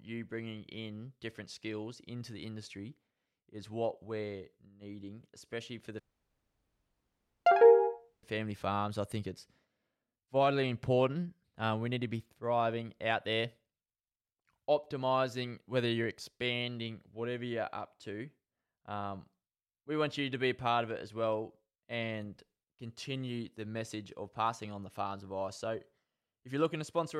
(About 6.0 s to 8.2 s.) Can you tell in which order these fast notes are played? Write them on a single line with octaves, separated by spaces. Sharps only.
F5 G4 G#5 A#4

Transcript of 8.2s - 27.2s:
family farms. I think it's vitally important. Uh, we need to be thriving out there, optimizing whether you're expanding, whatever you're up to. Um, we want you to be a part of it as well and continue the message of passing on the farm's advice. So, if you're looking to sponsor